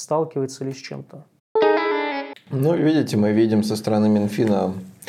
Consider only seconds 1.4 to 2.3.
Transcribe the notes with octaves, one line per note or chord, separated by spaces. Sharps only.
A4
D#4 G#4
E4
D4
C#4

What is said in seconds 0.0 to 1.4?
Сталкивается ли с чем-то?